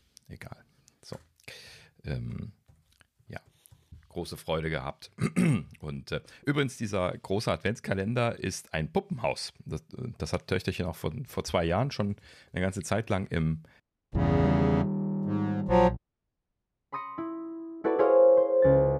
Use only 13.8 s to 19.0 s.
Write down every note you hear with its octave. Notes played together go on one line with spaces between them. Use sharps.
A#1 E2 G2 C#3 E3
D#3 G3
G#2
A#1 F3 F#3
B5 C6 D#6 A#6 C#7
E4
E4 F#4 A4 B4 D5 B5
E4 G#4 A#4 C5 C#5 F5
C5
C#2 A6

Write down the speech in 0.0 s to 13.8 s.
Egal. So. Ähm, ja, große Freude gehabt. Und äh, übrigens, dieser große Adventskalender ist ein Puppenhaus. Das, das hat Töchterchen auch von, vor zwei Jahren schon eine ganze Zeit lang im